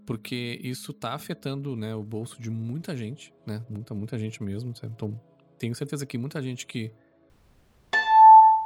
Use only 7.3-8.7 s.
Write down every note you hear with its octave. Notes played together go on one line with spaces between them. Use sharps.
A5